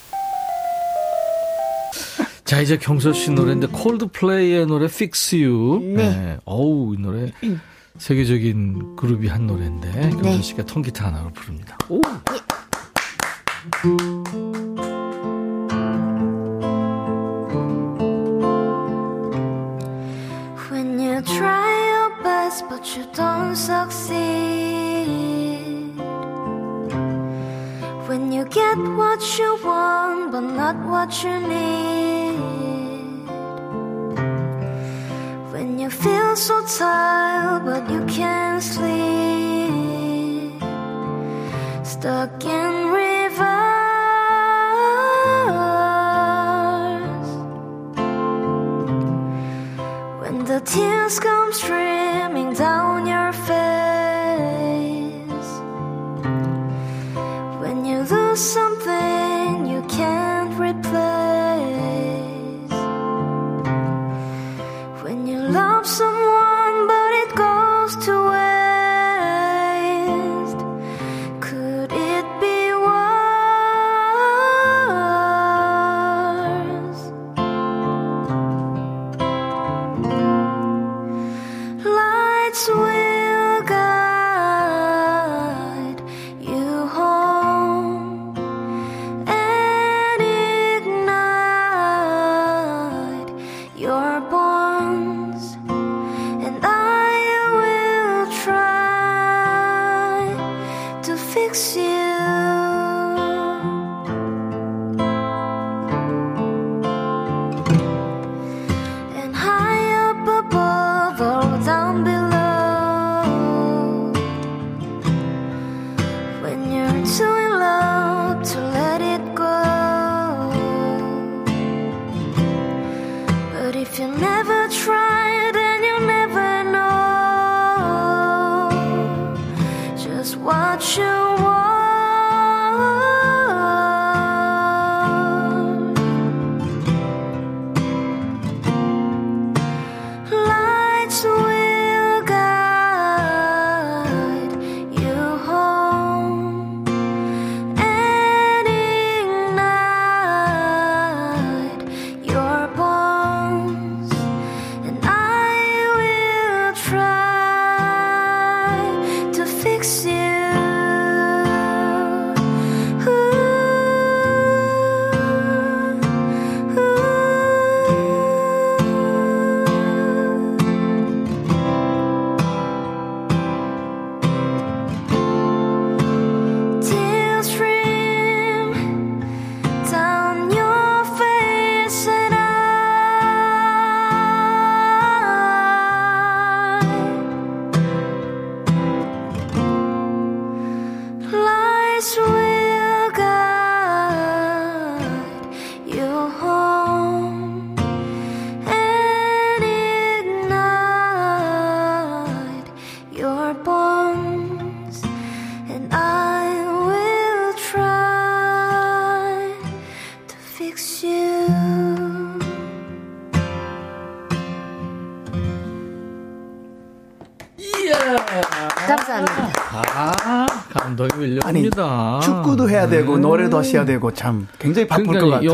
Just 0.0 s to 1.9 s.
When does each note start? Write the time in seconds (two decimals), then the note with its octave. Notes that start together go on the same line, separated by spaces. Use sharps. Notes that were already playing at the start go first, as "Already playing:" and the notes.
0.13 G5
0.33 F#5
0.49 F5
0.64 F5
0.81 F5
0.96 D#5
1.13 E5
1.28 E5
1.43 E5
1.59 G5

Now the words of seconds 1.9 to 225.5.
자, 이제 경서 씨 노래인데 콜드플레이의 노래 Fix You. 네. 어우, 이 노래 세계적인 그룹이 한 노래인데 경서 네. 씨가 통기타 하나로 부릅니다. 오. When you try your best but you don't succeed. You get what you want but not what you need. When you feel so tired but you can't sleep. Stuck in reverse. When the tears come streaming down 해야 되고 노래도 하셔야 되고 참 굉장히 바쁠 그러니까 것 같아요.